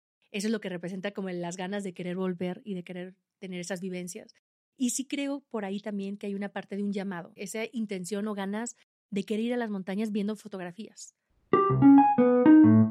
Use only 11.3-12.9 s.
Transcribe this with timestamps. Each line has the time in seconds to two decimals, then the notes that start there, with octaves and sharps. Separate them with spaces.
11.53 G4
11.69 C2
11.82 C#4
11.98 G#5
12.18 B3
12.46 D#4
12.64 A2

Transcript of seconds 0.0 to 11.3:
eso es lo que representa como las ganas de querer volver y de querer tener esas vivencias. Y sí creo por ahí también que hay una parte de un llamado, esa intención o ganas de querer ir a las montañas viendo fotografías,